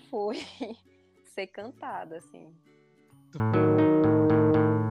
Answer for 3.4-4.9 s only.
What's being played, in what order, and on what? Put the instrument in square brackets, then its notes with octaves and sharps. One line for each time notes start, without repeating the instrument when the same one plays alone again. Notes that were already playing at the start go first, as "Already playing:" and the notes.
Already playing: [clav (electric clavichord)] A2
[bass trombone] D#3 [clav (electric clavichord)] F#3
[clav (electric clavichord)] D#4
A2
A2
A2